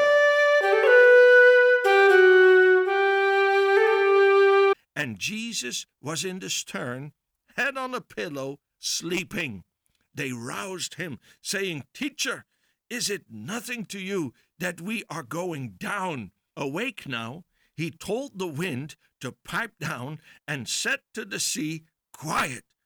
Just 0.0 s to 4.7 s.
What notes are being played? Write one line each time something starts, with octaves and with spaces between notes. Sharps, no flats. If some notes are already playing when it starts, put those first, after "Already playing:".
Already playing: D5
G4
A4
C#5
B4
G4
F#4
G4
A4
G4